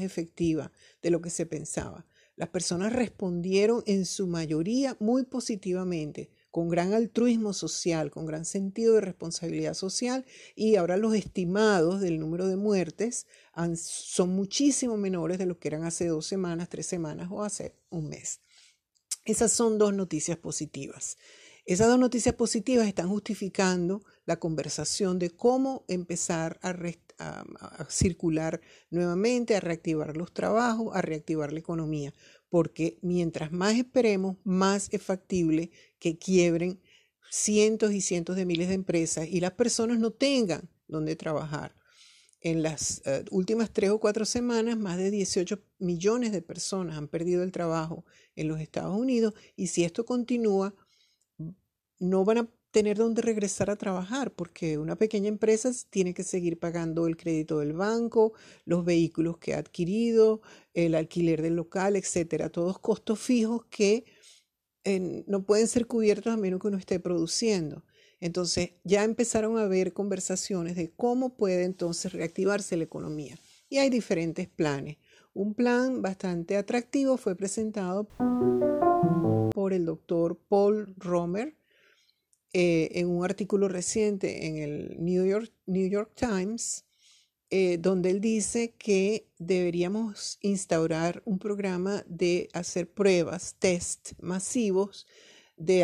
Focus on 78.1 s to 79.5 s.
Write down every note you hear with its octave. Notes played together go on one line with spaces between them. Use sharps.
B3
B2
D4
F4
E3
A2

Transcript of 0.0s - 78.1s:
efectiva de lo que se pensaba. Las personas respondieron en su mayoría muy positivamente con gran altruismo social, con gran sentido de responsabilidad social y ahora los estimados del número de muertes son muchísimo menores de lo que eran hace dos semanas, tres semanas o hace un mes. Esas son dos noticias positivas. Esas dos noticias positivas están justificando la conversación de cómo empezar a, a, circular nuevamente, a reactivar los trabajos, a reactivar la economía, porque mientras más esperemos, más es factible que quiebren cientos y cientos de miles de empresas y las personas no tengan donde trabajar. En las eh, últimas tres o cuatro semanas, más de 18 millones de personas han perdido el trabajo en los Estados Unidos y si esto continúa, no van a tener dónde regresar a trabajar, porque una pequeña empresa tiene que seguir pagando el crédito del banco, los vehículos que ha adquirido, el alquiler del local, etcétera, todos costos fijos que no pueden ser cubiertos a menos que uno esté produciendo. Entonces ya empezaron a haber conversaciones de cómo puede entonces reactivarse la economía. Y hay diferentes planes. Un plan bastante atractivo fue presentado